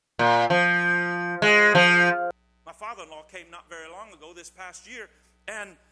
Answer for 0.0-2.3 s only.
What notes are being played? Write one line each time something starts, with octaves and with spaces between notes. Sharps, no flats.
A#2
F3
G#3
F3